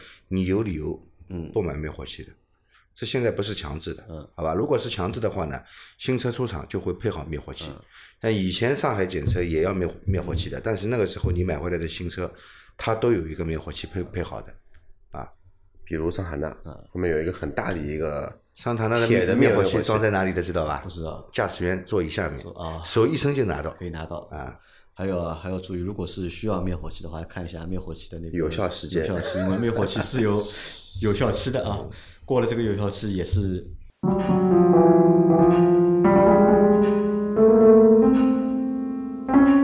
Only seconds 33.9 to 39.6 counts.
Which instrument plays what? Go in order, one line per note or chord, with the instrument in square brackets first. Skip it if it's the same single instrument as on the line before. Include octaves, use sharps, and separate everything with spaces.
[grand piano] F#3
G3
F#3
F3
E3
E3
F3
G3
G3
G#3
G#3
A3
A#3
A3
C4
C4
C#4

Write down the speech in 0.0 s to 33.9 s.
你有理由嗯不买灭火器的。这现在不是强制的，嗯，好吧？如果是强制的话呢，新车出厂就会配好灭火器。像以前上海检测也要灭灭火器的，但是那个时候你买回来的新车，它都有一个灭火器配配好的，啊，比如桑塔纳，后面有一个很大的一个桑塔纳的铁的灭火器器装在哪里的知道吧？不知道驾驶员座椅下面啊手一伸就拿到可以拿到啊。还有啊，还要注意，如果是需要灭火器的话，看一下灭火器的那个有效时间有效期，因为 灭火器是有有效期的啊，过了这个有效期也是